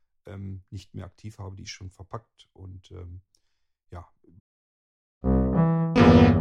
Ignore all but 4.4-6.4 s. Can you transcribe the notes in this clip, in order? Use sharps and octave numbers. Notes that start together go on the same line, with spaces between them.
C2
E3
G1 E2 A#2 A#3 B3